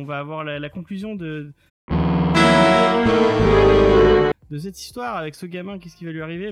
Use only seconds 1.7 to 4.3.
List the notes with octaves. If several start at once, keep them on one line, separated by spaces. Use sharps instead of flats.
D#2 F3
F#3 A#3 E4
A2 D#3 A3
G#1 G3 G#4
D3 F#4